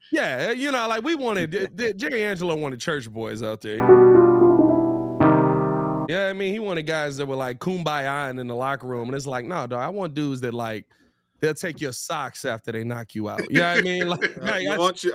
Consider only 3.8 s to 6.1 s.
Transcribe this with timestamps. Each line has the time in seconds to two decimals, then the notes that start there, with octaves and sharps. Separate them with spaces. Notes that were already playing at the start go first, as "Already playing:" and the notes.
Already playing: B2 G3 B3 D4
3.89 F#4
4.15 F4
4.41 F4
4.50 E4
4.59 D#4
4.69 E4
5.20 C3 D#3 G3 D#4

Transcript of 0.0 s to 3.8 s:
Yeah, you know, like we wanted D- D- Jerry Angelo wanted church boys out there.